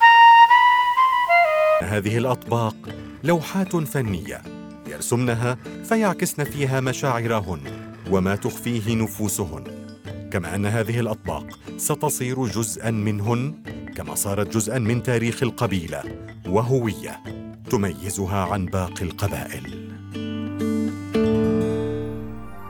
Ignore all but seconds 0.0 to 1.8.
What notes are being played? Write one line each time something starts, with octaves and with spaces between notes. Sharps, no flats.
A#5
B5
C6
B5
F5
D#5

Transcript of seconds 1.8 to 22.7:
هذه الأطباق لوحات فنية. يرسمنها فيعكسن فيها مشاعرهن وما تخفيه نفوسهن. كما أن هذه الأطباق ستصير جزءا منهن كما صارت جزءا من تاريخ القبيلة وهوية تميزها عن باقي القبائل.